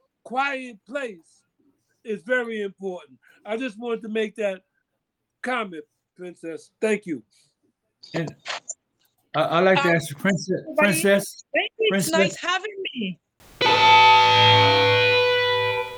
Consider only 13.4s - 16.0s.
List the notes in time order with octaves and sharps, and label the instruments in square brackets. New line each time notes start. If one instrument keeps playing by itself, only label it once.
[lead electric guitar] B4 A5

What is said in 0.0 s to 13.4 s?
quiet place is very important. I just wanted to make that comment, Princess. Thank you. And I, I like to ask the princess. Princess, Thank you. It's Princess- nice having me.